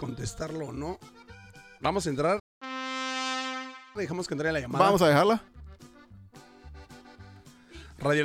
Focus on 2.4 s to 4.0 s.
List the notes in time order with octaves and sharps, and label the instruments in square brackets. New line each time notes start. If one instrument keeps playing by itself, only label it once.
[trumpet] C4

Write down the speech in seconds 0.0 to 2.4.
contestarlo o no. Vamos a entrar,